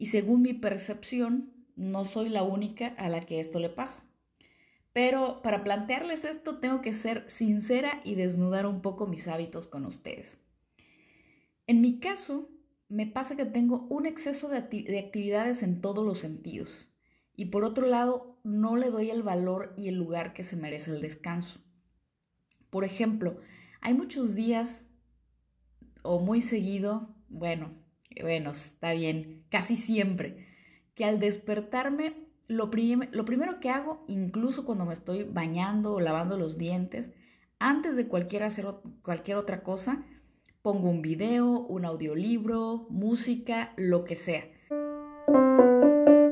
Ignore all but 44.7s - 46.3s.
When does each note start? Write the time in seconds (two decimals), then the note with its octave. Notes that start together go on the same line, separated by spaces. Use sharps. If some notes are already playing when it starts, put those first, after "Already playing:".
Already playing: D4
45.28 D4
45.34 C4
45.59 B3
45.82 D4
46.07 D4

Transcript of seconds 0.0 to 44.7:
Y según mi percepción, no soy la única a la que esto le pasa. Pero para plantearles esto tengo que ser sincera y desnudar un poco mis hábitos con ustedes. En mi caso, me pasa que tengo un exceso de, actividades en todos los sentidos y por otro lado no le doy el valor y el lugar que se merece el descanso. Por ejemplo, hay muchos días o muy seguido, bueno, bueno, está bien, casi siempre, que al despertarme, lo, lo primero que hago, incluso cuando me estoy bañando o lavando los dientes, antes de cualquier, hacer cualquier otra cosa, pongo un video, un audiolibro, música, lo que sea